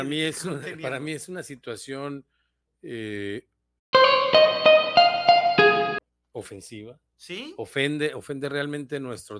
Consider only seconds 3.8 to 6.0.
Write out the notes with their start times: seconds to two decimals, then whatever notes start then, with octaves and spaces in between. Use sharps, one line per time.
3.95 C5
4.04 C#5
4.34 D#5
4.66 D#5
4.97 F5
5.29 F5
5.59 G#4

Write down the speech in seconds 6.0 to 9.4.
ofensiva. Sí. Ofende, ofende realmente nuestro